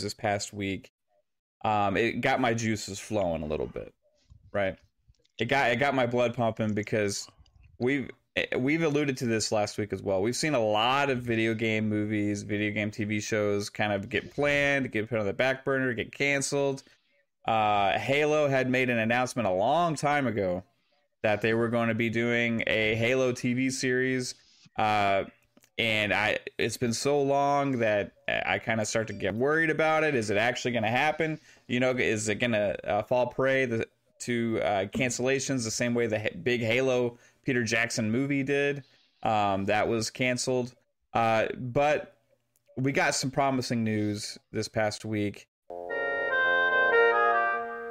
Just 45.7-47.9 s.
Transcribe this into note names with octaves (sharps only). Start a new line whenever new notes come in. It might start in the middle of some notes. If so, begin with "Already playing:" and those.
Already playing: F2
C#3 A#4
F2
C5
F2
A#2 C5
A#4
A#2
G#4
A#3
G4
A#3